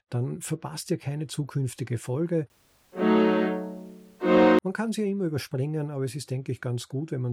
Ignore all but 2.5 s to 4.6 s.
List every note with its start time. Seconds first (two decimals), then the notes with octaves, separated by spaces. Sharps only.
2.98 F#3 A3 D#4
4.23 F#3 A#3 D#4 F#4 C5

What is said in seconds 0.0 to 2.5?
Dann verpasst ihr keine zukünftige Folge.